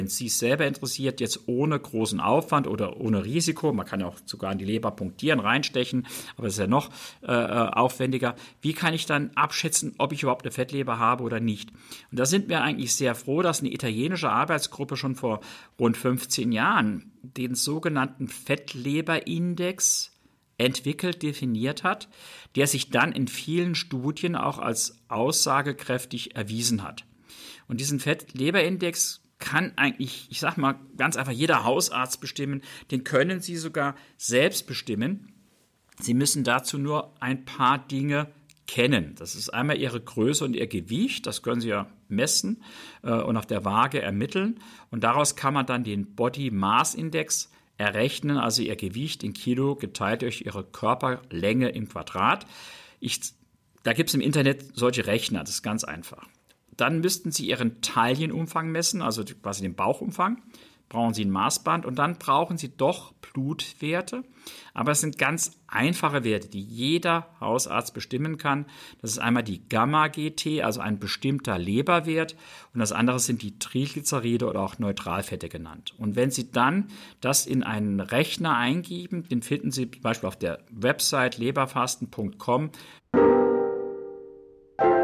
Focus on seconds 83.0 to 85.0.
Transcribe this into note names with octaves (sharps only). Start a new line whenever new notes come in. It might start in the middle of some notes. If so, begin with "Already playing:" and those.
B3 D4 G4 A#4
F4 A4 C5 E5 G5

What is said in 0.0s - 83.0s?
es Sie selber interessiert, jetzt ohne großen Aufwand oder ohne Risiko, man kann auch sogar in die Leber punktieren, reinstechen, aber es ist ja noch äh, äh, aufwendiger, wie kann ich dann abschätzen, ob ich überhaupt eine Fettleber habe oder nicht? Und da sind wir eigentlich sehr froh, dass eine italienische Arbeitsgruppe schon vor rund 15 Jahren den sogenannten Fettleberindex entwickelt, definiert hat, der sich dann in vielen Studien auch als aussagekräftig erwiesen hat. Und diesen Fettleberindex kann eigentlich, ich sag mal, ganz einfach jeder Hausarzt bestimmen. Den können Sie sogar selbst bestimmen. Sie müssen dazu nur ein paar Dinge kennen. Das ist einmal Ihre Größe und Ihr Gewicht. Das können Sie ja messen äh, und auf der Waage ermitteln. Und daraus kann man dann den Body Mass Index errechnen, also Ihr Gewicht in Kilo geteilt durch Ihre Körperlänge im Quadrat. Ich, da gibt es im Internet solche Rechner, das ist ganz einfach. Dann müssten Sie Ihren Taillenumfang messen, also quasi den Bauchumfang brauchen Sie ein Maßband und dann brauchen Sie doch Blutwerte. Aber es sind ganz einfache Werte, die jeder Hausarzt bestimmen kann. Das ist einmal die Gamma-GT, also ein bestimmter Leberwert. Und das andere sind die Triglyceride oder auch Neutralfette genannt. Und wenn Sie dann das in einen Rechner eingeben, den finden Sie zum Beispiel auf der Website leberfasten.com